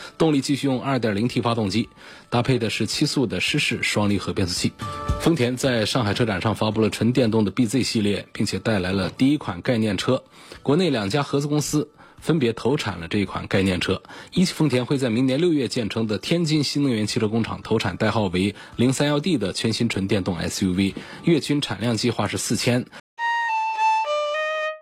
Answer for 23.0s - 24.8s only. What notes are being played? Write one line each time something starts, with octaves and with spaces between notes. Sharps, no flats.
A#5
A5
A5
D5
D#5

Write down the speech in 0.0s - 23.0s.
动力继续用 2.0T 发动机，搭配的是七速的湿式双离合变速器。丰田在上海车展上发布了纯纯电动的 BZ 系列，并且带来了第一款概念车。国内两家合资公司分别投产了这一款概念车。一汽丰田会在明年六月建成的天津新能源汽车工厂投产代号为零三幺 D 的全新纯电动 SUV，月均产量计划是四千。